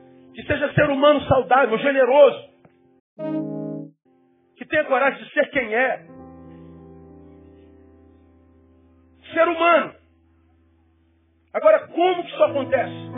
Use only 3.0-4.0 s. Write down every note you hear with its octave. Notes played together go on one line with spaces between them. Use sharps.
D#3 G#3 C#4 D#4